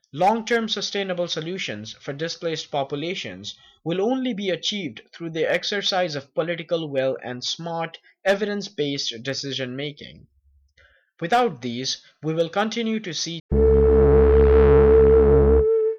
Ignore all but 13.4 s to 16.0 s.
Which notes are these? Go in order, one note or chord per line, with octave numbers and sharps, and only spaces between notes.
C#2 A4